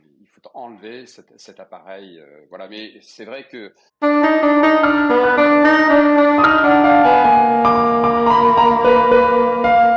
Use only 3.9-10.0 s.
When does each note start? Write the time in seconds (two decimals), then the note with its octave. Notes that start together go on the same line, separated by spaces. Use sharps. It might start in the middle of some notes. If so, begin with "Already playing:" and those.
4.03 D4
4.23 D#4
4.43 D4
4.63 D#4
4.83 D4 F6
5.10 B3
5.23 F#6
5.37 D4
5.64 D#4
5.90 D4
6.17 D4
6.38 D#6
6.43 D#4 F6
6.64 D4 F#5
6.84 D4 F5
7.05 B3 G#5
7.24 A#3 G#5
7.65 D6
8.04 D6
8.26 A#5
8.30 B5
8.57 A#5
8.84 B4
9.11 B4
9.64 F5